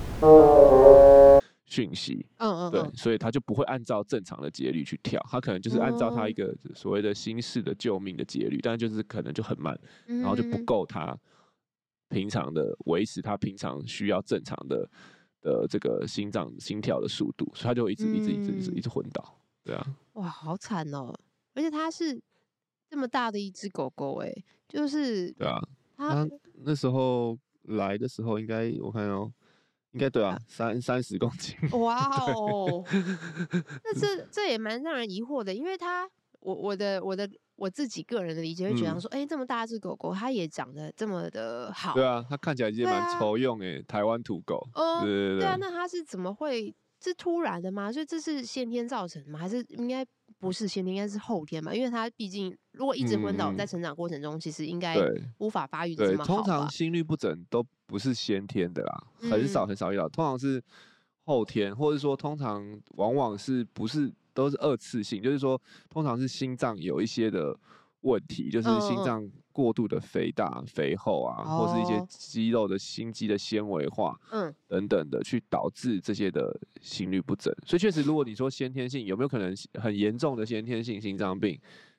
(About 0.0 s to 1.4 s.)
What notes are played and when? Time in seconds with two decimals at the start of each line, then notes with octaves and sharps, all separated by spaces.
0.22 D#3
0.38 D3
0.55 C#3
0.69 C3
0.83 C#3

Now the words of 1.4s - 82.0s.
讯息，嗯嗯，对，所以他就不会按照正常的节律去跳，他可能就是按照他一个所谓的心室的救命的节律，但是就是可能就很慢，然后就不够他平常的维持他平常需要正常的的这个心脏心跳的速度，所以他就一直一直一直一直一直昏倒，对啊，哇，好惨哦，而且他是这么大的一只狗狗，哎，就是对啊，他那时候。来的时候应该我看哦，应该对啊，三三十公斤。哇哦，那这这也蛮让人疑惑的，因为他我我的我的我自己个人的理解会觉得说，哎、嗯欸，这么大只狗狗，它也长得这么的好。对啊，它看起来其实蛮愁用诶，台湾土狗。哦，对对对，对啊，那它是怎么会？是突然的吗？所以这是先天造成的吗？还是应该不是先天，应该是后天嘛？因为他毕竟如果一直昏倒，在成长过程中，嗯、其实应该无法发育这么好。通常心律不整都不是先天的啦，很少很少遇到，嗯、通常是后天，或者说通常往往是不是都是二次性，就是说通常是心脏有一些的。问题就是心脏过度的肥大、肥厚啊，哦、或是一些肌肉的心肌的纤维化，嗯，等等的，去导致这些的心律不整。所以确实，如果你说先天性有没有可能很严重的先天性心脏病